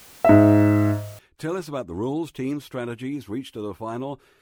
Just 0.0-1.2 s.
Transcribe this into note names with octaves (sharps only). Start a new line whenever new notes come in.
G#2 E5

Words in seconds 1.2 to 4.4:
Tell us about the rules, team strategies, reach to the final,